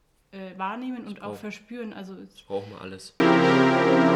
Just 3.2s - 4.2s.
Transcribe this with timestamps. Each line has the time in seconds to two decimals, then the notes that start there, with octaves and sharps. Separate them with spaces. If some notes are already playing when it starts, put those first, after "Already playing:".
Already playing: C#3 F3 C4 E4 G4 A#4
3.43 G4 A#4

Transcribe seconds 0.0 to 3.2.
äh, wahrnehmen das und auch verspüren. Also das brauchen wir alles.